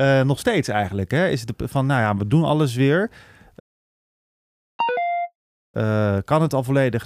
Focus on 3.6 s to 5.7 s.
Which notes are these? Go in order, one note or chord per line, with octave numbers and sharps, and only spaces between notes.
A#5
B4
F5